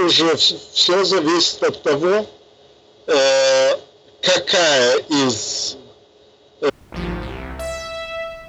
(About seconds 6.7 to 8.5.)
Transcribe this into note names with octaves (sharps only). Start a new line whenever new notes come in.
A1 D#2 F3
C2
E5